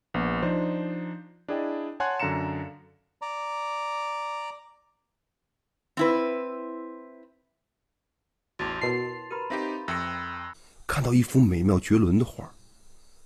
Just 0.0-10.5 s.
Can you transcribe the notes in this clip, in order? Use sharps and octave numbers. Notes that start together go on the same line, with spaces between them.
A#1 B3
F3 D4 D#4 C5
D4 E4 G#4 D5 D#5 G5
C#5 F#5 G#5 A5 C6 F#6
F#2 D3 F5 A#5 C#7 E7
D5 A#5
C4 E4 B4
A1 E2 F#4 A5 C6 D6 A6 F7
B2 E4 A#4 C#5 A5 C7
G4 A#4 B4 A#5 B5 D#7
C4 D#4 G4 C5 E5 F5
F2 E5 G5 E6 F#6 A#6 C#7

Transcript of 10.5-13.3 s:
看到一幅美妙绝伦的画。